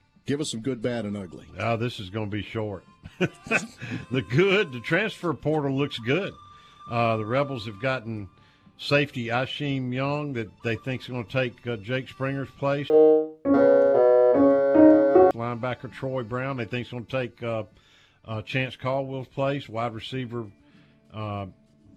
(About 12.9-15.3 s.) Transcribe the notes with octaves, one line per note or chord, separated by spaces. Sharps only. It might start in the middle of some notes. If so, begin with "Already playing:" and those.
Already playing: D#3
C#4
C#3 B3
B2
C#3 C#4
D#4
F#4